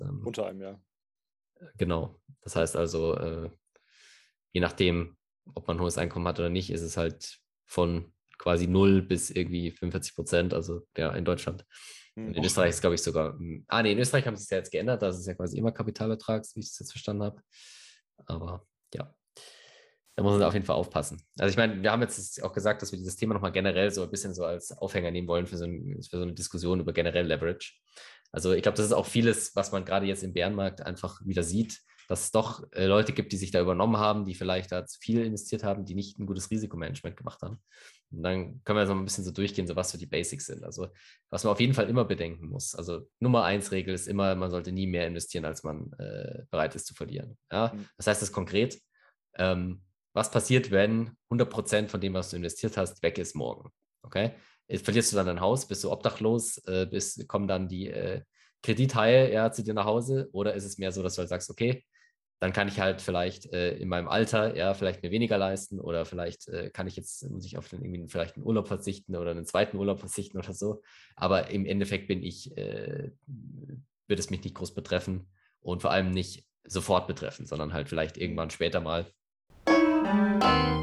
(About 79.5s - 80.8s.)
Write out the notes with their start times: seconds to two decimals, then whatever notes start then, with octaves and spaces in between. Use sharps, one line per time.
79.67 D#4 E4 C#5
80.05 G3 G#3
80.41 D#2 B3 C4 C6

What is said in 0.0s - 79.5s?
Ähm, Unter einem Jahr. Genau. Das heißt also, äh, je nachdem, ob man ein hohes Einkommen hat oder nicht, ist es halt von quasi 0 bis irgendwie 45 Prozent, also ja, in Deutschland. In hm. Österreich ist, glaube ich, sogar. Hm, ah, nee, in Österreich haben sie es ja jetzt geändert. Da ist es ja quasi immer Kapitalertrag, wie ich es jetzt verstanden habe. Aber ja, da muss man auf jeden Fall aufpassen. Also, ich meine, wir haben jetzt auch gesagt, dass wir dieses Thema nochmal generell so ein bisschen so als Aufhänger nehmen wollen für so, ein, für so eine Diskussion über generell Leverage. Also, ich glaube, das ist auch vieles, was man gerade jetzt im Bärenmarkt einfach wieder sieht dass es doch äh, Leute gibt, die sich da übernommen haben, die vielleicht da zu viel investiert haben, die nicht ein gutes Risikomanagement gemacht haben. Und dann können wir so ein bisschen so durchgehen, so was so die Basics sind. Also was man auf jeden Fall immer bedenken muss. Also Nummer eins Regel ist immer, man sollte nie mehr investieren, als man äh, bereit ist zu verlieren. Ja? Mhm. Das heißt das konkret, ähm, was passiert, wenn 100 Prozent von dem, was du investiert hast, weg ist morgen? Okay? Verlierst du dann dein Haus, bist du obdachlos, äh, bist, kommen dann die äh, Kredithaie ja, zu dir nach Hause oder ist es mehr so, dass du halt sagst, okay, dann kann ich halt vielleicht äh, in meinem Alter ja vielleicht mir weniger leisten oder vielleicht äh, kann ich jetzt, muss ich auf den, irgendwie vielleicht einen Urlaub verzichten oder einen zweiten Urlaub verzichten oder so. Aber im Endeffekt bin ich, äh, wird es mich nicht groß betreffen und vor allem nicht sofort betreffen, sondern halt vielleicht irgendwann später mal